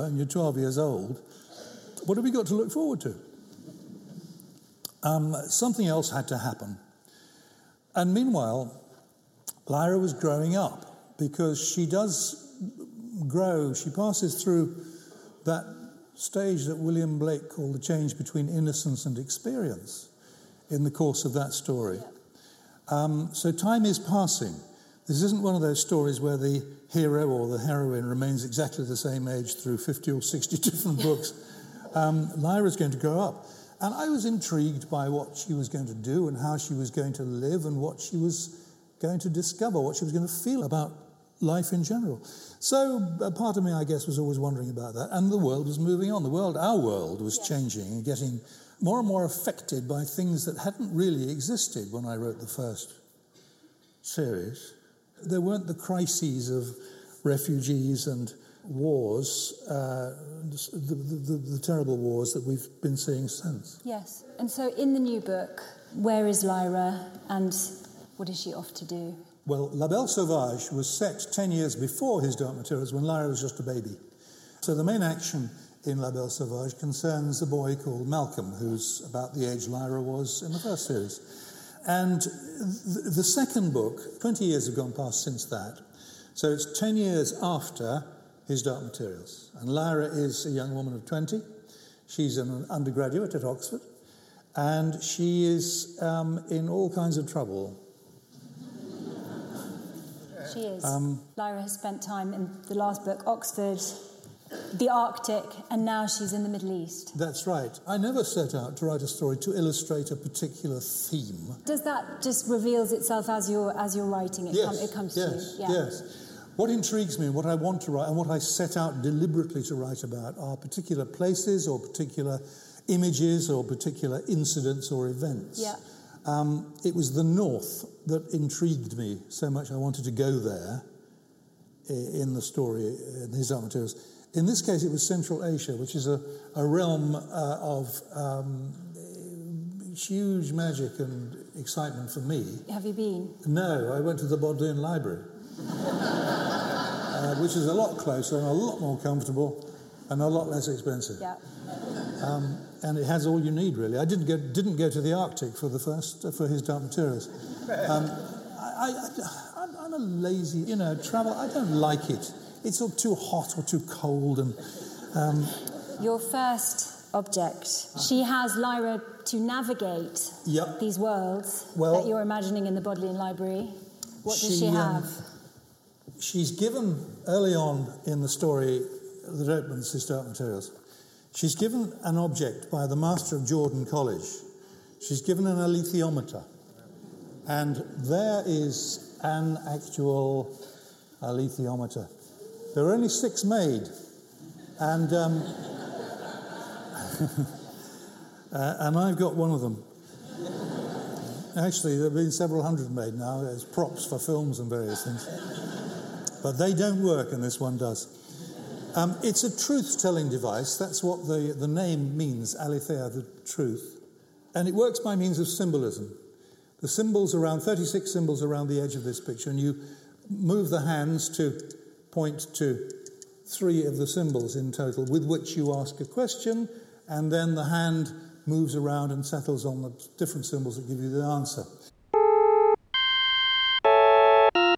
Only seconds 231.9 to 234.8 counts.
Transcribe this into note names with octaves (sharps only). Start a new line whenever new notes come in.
G#4 A4
C6 G6
A4 C#5 E5 G#5 A5
F4 A#5 E6 F6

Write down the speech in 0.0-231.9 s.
and you're 12 years old, what have we got to look forward to? Um, something else had to happen. And meanwhile, Lyra was growing up because she does grow, she passes through that stage that William Blake called the change between innocence and experience in the course of that story. Um, so time is passing. This isn't one of those stories where the hero or the heroine remains exactly the same age through 50 or 60 different books. Um, Lyra's going to grow up. And I was intrigued by what she was going to do and how she was going to live and what she was going to discover, what she was going to feel about life in general. So a part of me, I guess, was always wondering about that. And the world was moving on. The world, our world, was Yes. changing and getting more and more affected by things that hadn't really existed when I wrote the first series. There weren't the crises of refugees and wars, uh, the, the, the, the terrible wars that we've been seeing since. Yes. And so in the new book, where is Lyra and what is she off to do? Well, La Belle Sauvage was set 10 years before his Dark Materials when Lyra was just a baby. So the main action in La Belle Sauvage concerns a boy called Malcolm, who's about the age Lyra was in the first series. And th- the second book, 20 years have gone past since that. So it's 10 years after his Dark Materials. And Lyra is a young woman of 20. She's an undergraduate at Oxford. And she is um, in all kinds of trouble. She is. Um, Lyra has spent time in the last book, Oxford, the Arctic, and now she's in the Middle East. That's right. I never set out to write a story to illustrate a particular theme. Does that just reveals itself as you're as you're writing it? yes, it comes yes, to you. yes. What intrigues me, what I want to write, and what I set out deliberately to write about are particular places or particular images or particular incidents or events. Yeah. Um, it was the North that intrigued me so much. I wanted to go there in the story, in his Dark Materials. In this case, it was Central Asia, which is a, a realm uh, of um, huge magic and excitement for me. Have you been? No, I went to the Bodleian Library. uh, which is a lot closer and a lot more comfortable and a lot less expensive. Yeah. Um, and it has all you need, really. I didn't go, didn't go to the Arctic for the first for his Dark Materials. Um, I, I, am a lazy, you know, travel. I don't like it. It's all too hot or too cold. And um, your first object, she has Lyra to navigate yep. these worlds well, that you're imagining in the Bodleian Library. What does she, she have? Um, she's given early on in the story that opens his Dark Materials. She's given an object by the master of Jordan College. She's given an alethiometer. And there is an actual alethiometer. There are only six made. And, um, uh, and I've got one of them. Actually, there have been several hundred made now as props for films and various things. But they don't work, and this one does. Um, it's a truth telling device. That's what the, the name means, aletheia, the truth. And it works by means of symbolism. The symbols around, 36 symbols around the edge of this picture, and you move the hands to point to three of the symbols in total with which you ask a question, and then the hand moves around and settles on the different symbols that give you the answer.